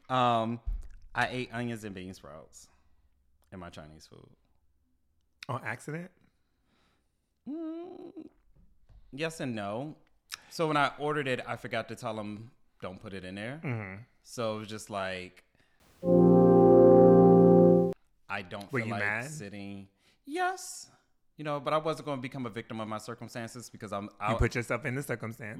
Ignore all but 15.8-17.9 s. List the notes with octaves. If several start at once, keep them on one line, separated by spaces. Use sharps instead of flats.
A#1 F3 C4 G4 C5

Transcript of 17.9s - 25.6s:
I don't Were feel like mad? sitting. Yes, you know, but I wasn't going to become a victim of my circumstances because I'm. I, You put yourself in the circumstance.